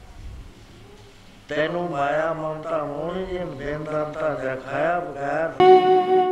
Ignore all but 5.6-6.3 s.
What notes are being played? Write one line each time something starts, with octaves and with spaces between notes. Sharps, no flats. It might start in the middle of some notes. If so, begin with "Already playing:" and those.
Already playing: F#4